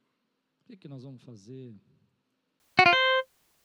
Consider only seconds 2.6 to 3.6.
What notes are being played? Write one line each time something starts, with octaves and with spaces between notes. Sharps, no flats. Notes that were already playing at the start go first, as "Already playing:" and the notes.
F#4
F4
C5